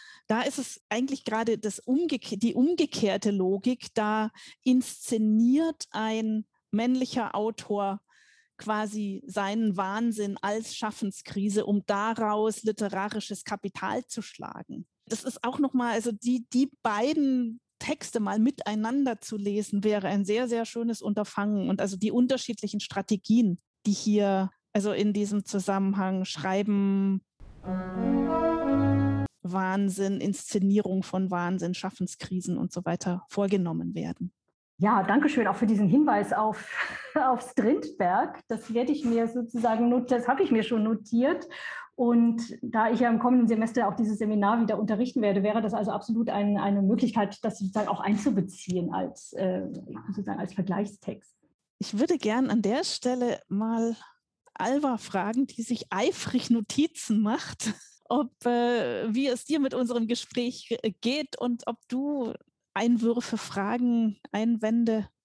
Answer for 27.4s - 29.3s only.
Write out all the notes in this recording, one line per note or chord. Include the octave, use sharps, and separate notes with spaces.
F#3
A#3 C#4
E4
G#2 C#4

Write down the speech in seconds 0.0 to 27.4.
Da ist es eigentlich gerade das umgeke die umgekehrte Logik. Da inszeniert ein männlicher Autor quasi seinen Wahnsinn als Schaffenskrise, um daraus literarisches Kapital zu schlagen. Das ist auch nochmal, also die, die beiden Texte mal miteinander zu lesen, wäre ein sehr, sehr schönes Unterfangen. Und also die unterschiedlichen Strategien, die hier, also in diesem Zusammenhang Schreiben,